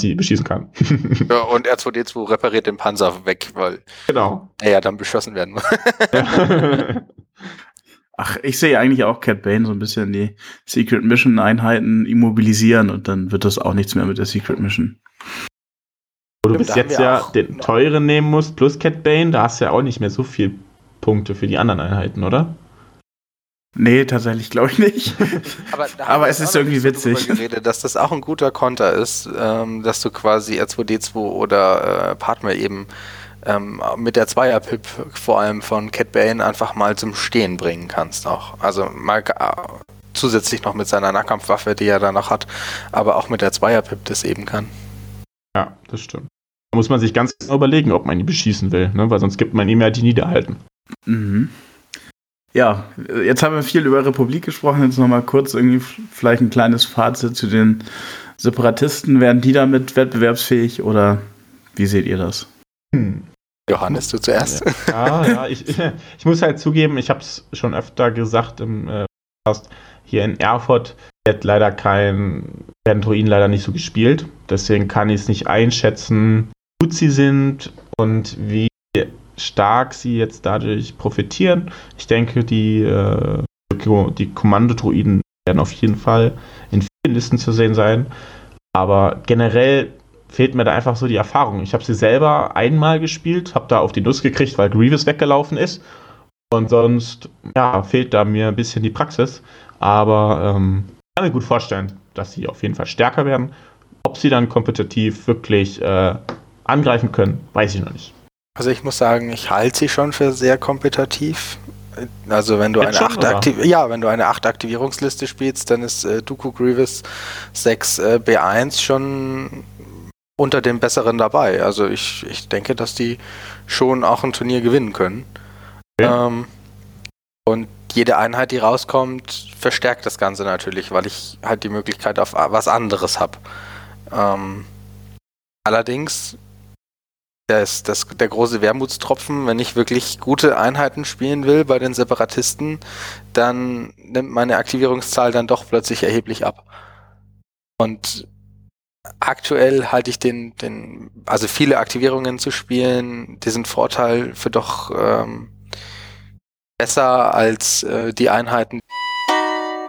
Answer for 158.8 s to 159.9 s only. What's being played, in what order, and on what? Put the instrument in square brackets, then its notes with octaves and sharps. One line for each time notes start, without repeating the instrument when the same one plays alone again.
[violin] B5
[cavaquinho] D#4 F#4 D5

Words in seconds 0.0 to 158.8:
sie beschießen kann. ja, und R2D2 repariert den Panzer weg, weil genau. er ja dann beschossen werden muss. Ach, ich sehe eigentlich auch Cat Bane so ein bisschen die Secret Mission Einheiten immobilisieren und dann wird das auch nichts mehr mit der Secret Mission. Wo du bis jetzt ja den teuren nehmen musst plus Cat Bane, da hast du ja auch nicht mehr so viel Punkte für die anderen Einheiten, oder? Nee, tatsächlich glaube ich nicht. Aber, Aber es ist irgendwie witzig. Geredet, dass das auch ein guter Konter ist, ähm, dass du quasi R2D2 oder äh, Partner eben ähm, mit der Zweier-Pip vor allem von Cat Bane einfach mal zum Stehen bringen kannst auch. Also mal äh, zusätzlich noch mit seiner Nahkampfwaffe, die er da noch hat, aber auch mit der Zweier-Pip das eben kann. Ja, das stimmt. Da muss man sich ganz genau überlegen, ob man ihn beschießen will, ne? weil sonst gibt man ihm ja die Niederhalten. Mhm. Ja, jetzt haben wir viel über Republik gesprochen. Jetzt nochmal kurz irgendwie vielleicht ein kleines Fazit zu den Separatisten. Werden die damit wettbewerbsfähig oder wie seht ihr das? Hm. Johannes, du zuerst. Ja, ja, ich, ich muss halt zugeben, ich habe es schon öfter gesagt im äh, Podcast, hier in Erfurt wird leider kein, werden Druiden leider nicht so gespielt. Deswegen kann ich es nicht einschätzen, wie gut sie sind und wie stark sie jetzt dadurch profitieren. Ich denke, die, äh, die Kommandodruiden werden auf jeden Fall in vielen Listen zu sehen sein. Aber generell fehlt mir da einfach so die Erfahrung. Ich habe sie selber einmal gespielt, habe da auf die Nuss gekriegt, weil Grievous weggelaufen ist. Und sonst, ja, fehlt da mir ein bisschen die Praxis. Aber ähm, kann mir gut vorstellen, dass sie auf jeden Fall stärker werden. Ob sie dann kompetitiv wirklich äh, angreifen können, weiß ich noch nicht. Also ich muss sagen, ich halte sie schon für sehr kompetitiv. Also wenn du Jetzt eine schon, 8 ja, wenn du eine 8 Aktivierungsliste spielst, dann ist äh, Dooku Grievous 6 äh, B1 schon unter den besseren dabei. Also ich, ich denke, dass die schon auch ein Turnier gewinnen können. Okay. Ähm, und jede Einheit, die rauskommt, verstärkt das Ganze natürlich, weil ich halt die Möglichkeit auf was anderes habe. Ähm, allerdings das, das, der große Wermutstropfen, wenn ich wirklich gute Einheiten spielen will bei den Separatisten, dann nimmt meine Aktivierungszahl dann doch plötzlich erheblich ab. Und aktuell halte ich den, den, also viele Aktivierungen zu spielen, diesen Vorteil für doch ähm, besser als äh, die Einheiten,